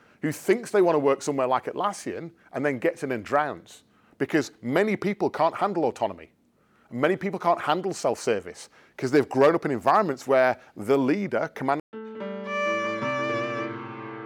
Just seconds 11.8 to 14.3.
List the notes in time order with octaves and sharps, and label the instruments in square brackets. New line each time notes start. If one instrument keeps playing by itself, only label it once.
[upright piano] A3
A3
G3
[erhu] D5
[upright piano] A2
A2
[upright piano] C3 [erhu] D5
[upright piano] A2
A#2
A2